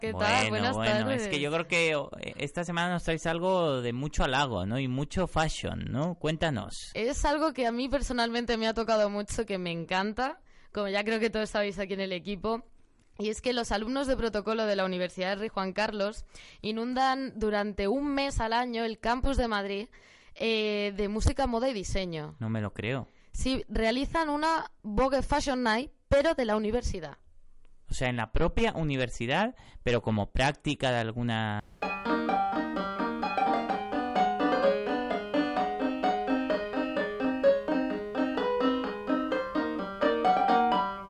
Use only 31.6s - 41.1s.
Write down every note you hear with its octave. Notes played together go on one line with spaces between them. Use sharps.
G3 G#5
A#3 D#4
G3 G5
A#3 D#4
G3
A#3 D#4
G3 G#5
G5
A#3 D#4
F5
G#3 G5
B3 D4
G#3 F#5
B3 D4 B4
C5
G#3 C#5
B3 D4
G#3 F5
B3 D4
G#3 F#5
C4 D#4
G#3 F#5
C4 D#4
G#3 D#5
C4 D#4
G#3 D5
C4 D#4
G#3 C#5
C4 D#4
G#3
C4 D#4
G#3 B4
C4 D#4
G#3
C4 D#4
G3 C5
A#3 D#4
G3
A#3 D#4 D5
G3 F#5
G5
A#3 D#4 F#5
G3 B5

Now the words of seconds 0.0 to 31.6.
¿Qué tal? Buenas bueno, tardes. es que yo creo que oh, esta semana nos traes algo de mucho halago, ¿no? Y mucho fashion, ¿no? Cuéntanos. Es algo que a mí personalmente me ha tocado mucho, que me encanta, como ya creo que todos sabéis aquí en el equipo. Y es que los alumnos de protocolo de la Universidad de Rey Juan Carlos inundan durante un mes al año el campus de Madrid eh, de música, moda y diseño. No me lo creo. Sí, realizan una Vogue Fashion Night, pero de la universidad. O sea, en la propia universidad, pero como práctica de alguna...